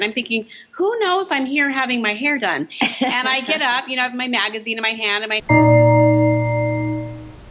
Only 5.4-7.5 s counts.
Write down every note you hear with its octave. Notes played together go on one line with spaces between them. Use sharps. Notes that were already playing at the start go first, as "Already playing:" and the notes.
A#2 D#4 D5 A#5 C7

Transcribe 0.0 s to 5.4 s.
I'm thinking, "Who knows I'm here having my hair done?" and I get up, you know, I have my magazine in my hand and my